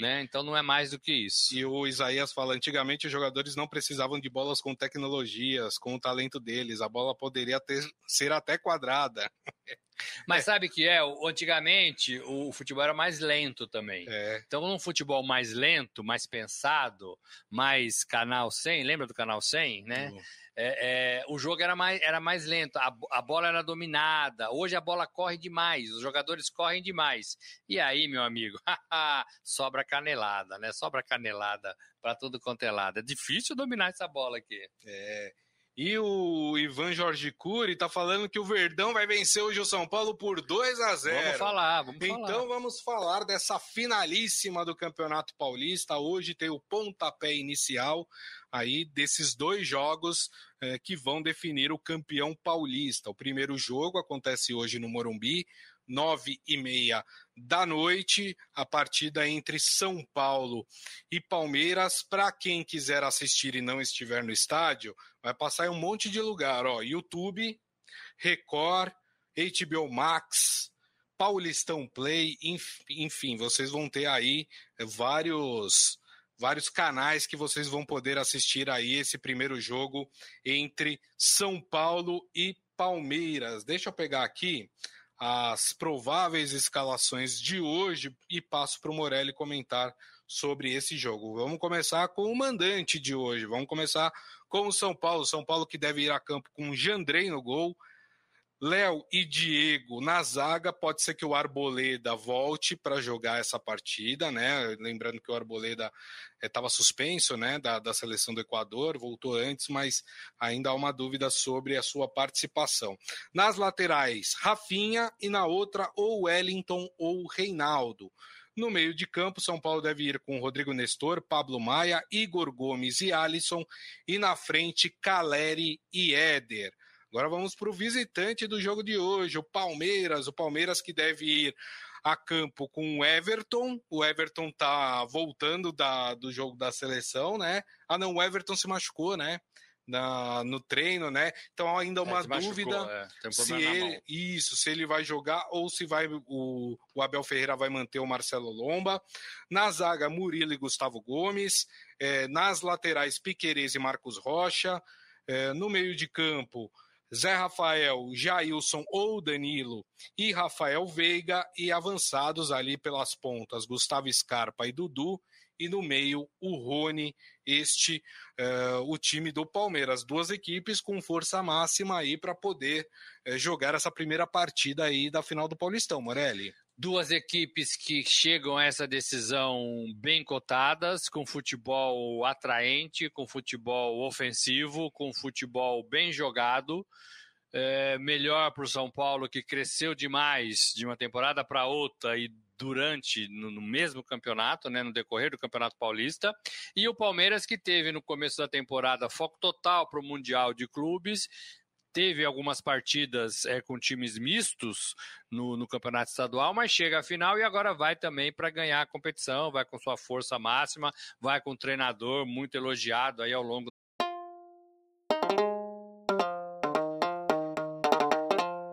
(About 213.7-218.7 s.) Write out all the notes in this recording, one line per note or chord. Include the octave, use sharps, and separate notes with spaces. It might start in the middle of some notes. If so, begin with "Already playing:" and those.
F4
D#4
F3
G3
G#3
G3
F3
D3
D#3
F3
D#3
D#3
D3
D#3
D3
D#3
G3
F3